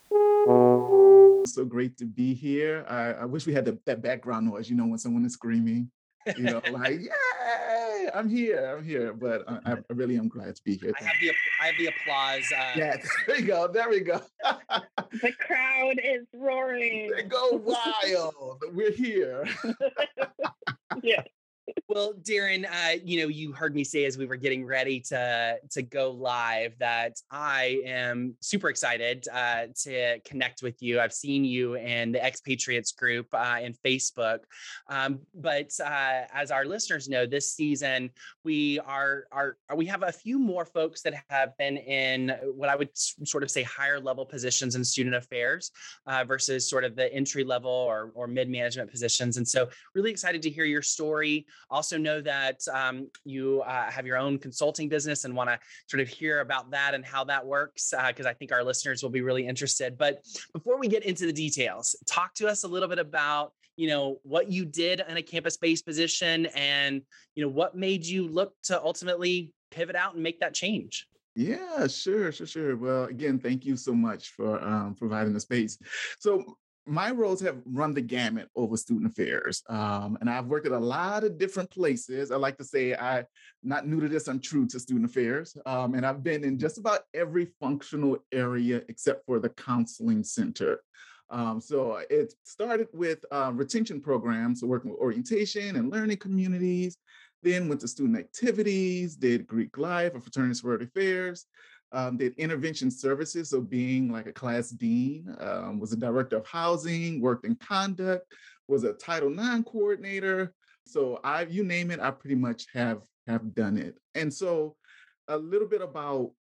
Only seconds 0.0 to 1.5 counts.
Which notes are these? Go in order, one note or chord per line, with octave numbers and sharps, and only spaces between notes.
G#4
B2
G4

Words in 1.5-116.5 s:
So great to be here. I, I wish we had the, that background noise, you know, when someone is screaming, you know, like, yay, I'm here, I'm here. But I, I really am glad to be here. I have the, I have the applause. Uh, yeah, there we go. There we go. the crowd is roaring. They go wild. We're here. yeah well, Darren, uh, you know, you heard me say as we were getting ready to to go live that I am super excited uh, to connect with you. I've seen you in the Expatriates group uh, in Facebook, um, but uh, as our listeners know, this season we are are we have a few more folks that have been in what I would sort of say higher level positions in student affairs uh, versus sort of the entry level or or mid management positions, and so really excited to hear your story. Also know that um, you uh, have your own consulting business and want to sort of hear about that and how that works because uh, I think our listeners will be really interested. But before we get into the details, talk to us a little bit about you know what you did in a campus-based position and you know what made you look to ultimately pivot out and make that change. Yeah, sure, sure, sure. Well, again, thank you so much for um, providing the space. So, my roles have run the gamut over student affairs. Um, and I've worked at a lot of different places. I like to say I'm not new to this, I'm true to student affairs. Um, and I've been in just about every functional area except for the counseling center. Um, so it started with uh, retention programs, so working with orientation and learning communities, then went to student activities, did Greek life or fraternity sorority affairs, um, did intervention services, so being like a class dean, um, was a director of housing, worked in conduct, was a Title IX coordinator. So I, you name it, I pretty much have have done it. And so a little bit about